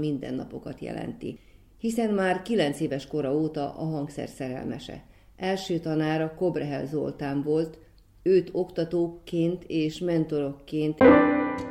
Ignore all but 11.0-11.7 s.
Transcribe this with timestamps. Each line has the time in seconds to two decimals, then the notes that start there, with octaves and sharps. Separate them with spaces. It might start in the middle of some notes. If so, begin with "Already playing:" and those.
11.01 C4
11.04 B4
11.08 D4
11.11 D5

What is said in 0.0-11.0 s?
mindennapokat jelenti. Hiszen már kilenc éves kora óta a hangszer szerelmese. Első tanára Kobrehel Zoltán volt, őt oktatóként és mentorokként